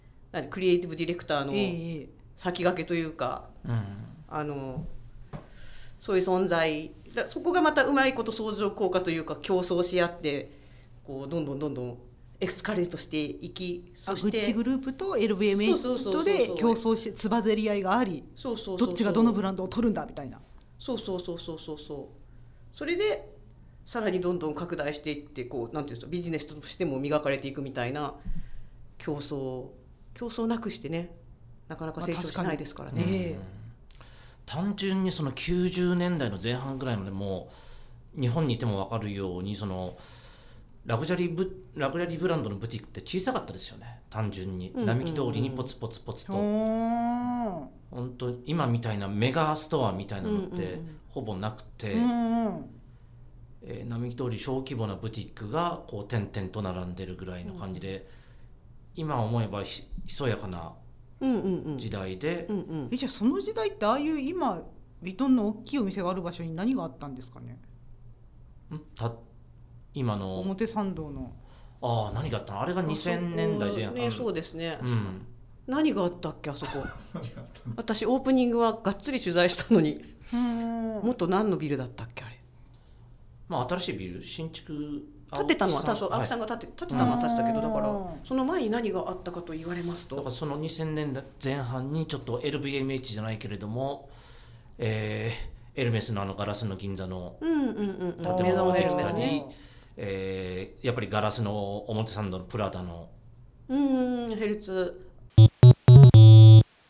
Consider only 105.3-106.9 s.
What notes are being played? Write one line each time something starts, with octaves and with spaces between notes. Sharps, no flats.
A2
B2
B2
C#3
B2
A2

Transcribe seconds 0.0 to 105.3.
何クリエイティブディレクターの先駆けというか、うん。あのそういう存在。だそこがまたうまいこと相乗効果というか競争し合ってこうどんどんどんどん エスカレートしていきあそしてグッチグループと LVMH そうで競争してつばぜり合いがありそうそうどっちがどのブランドを取るんだみたいな。そうそうそうそうそう。そうそれでさらにどんどん拡大していってこうなんていうんですかビジネスとしても磨かれていくみたいな競争競争なくしてねなかなか成長しないですからね。まあ 単純にその90年代の前半ぐらいまでも う日本にいても分かるようにそのラグジュアリーブラグジュアリーブランドのブティックって小さかったですよね。単純に、うんうん並木通りにポツポツポツと、おー。本当今みたいなメガストアみたいなのってうんうんうん。ほぼなくて、うんえー並木通り小規模なブティックがこう点々と並んでるぐらいの感じで、今思えばひひそやかな時代で、うんうん。えじゃあその時代ってああいう今ヴィトンの大きいお店がある場所に何があったんですかね？ん？た今の。表参道の。ああ何があったの？あれが2000年代前半、ねそうですね、うん。何があったっけあそこ？私オープニングはがっつり取材したのに。うん。もっと何のビルだったっけあれ？まあ新しいビル？新築建てたのは多青木さん。はい。が建て建てたのは建てたけどだからうん。その前に何があったかと言われますと。だからその2000年代前半にちょっと LVMH じゃないけれども、えーエルメスのあのガラスの銀座のうんうんうんうん。建物ができたり、えーやっぱりガラスの表参道のプラダのうんうんヘルツ